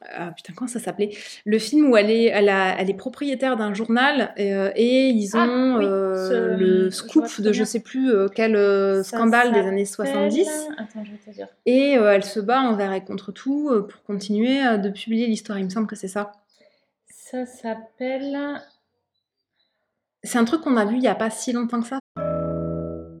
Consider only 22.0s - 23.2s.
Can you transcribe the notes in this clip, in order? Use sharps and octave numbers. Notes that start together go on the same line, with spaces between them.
E2 E3 C#4 D5 D#5 E6